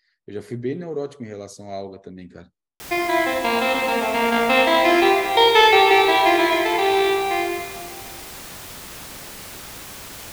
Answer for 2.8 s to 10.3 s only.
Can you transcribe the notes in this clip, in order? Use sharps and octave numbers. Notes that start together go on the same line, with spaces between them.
F4
E4
C4
A#3
C4
C4
A#3
A3
A#3
A#3
C4
E4
F4
G4
A#4
A4
G4
G4
E4
F4
E4
F4
A4
G4
F4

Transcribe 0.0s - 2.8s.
Eu já fui bem neurótico em relação à alga também, cara.